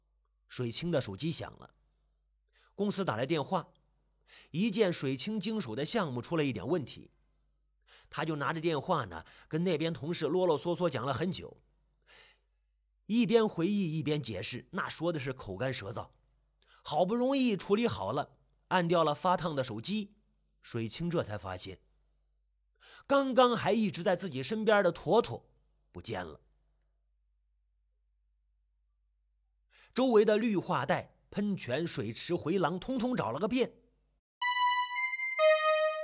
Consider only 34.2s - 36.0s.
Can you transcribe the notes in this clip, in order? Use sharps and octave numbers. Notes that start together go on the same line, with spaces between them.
B5
C7
D#5